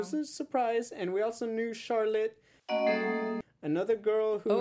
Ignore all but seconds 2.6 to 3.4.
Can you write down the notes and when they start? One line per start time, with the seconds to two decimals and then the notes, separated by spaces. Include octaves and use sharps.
2.69 A3 A#3 C#4 F#4 D#5 F#5
2.87 G3 A#3 G#4 A4 E5 D#6